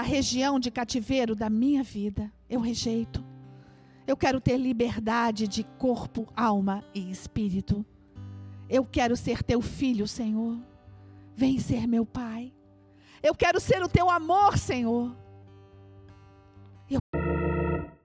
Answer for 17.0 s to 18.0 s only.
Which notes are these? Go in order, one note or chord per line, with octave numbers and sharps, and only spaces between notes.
D#2 D3 F3 A#4 E5